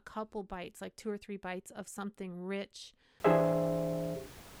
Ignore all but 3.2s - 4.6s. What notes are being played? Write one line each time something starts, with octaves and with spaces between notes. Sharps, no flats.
E3 D4 G4 G#4 C5 E5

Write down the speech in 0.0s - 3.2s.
couple bites, like two or three bites of something rich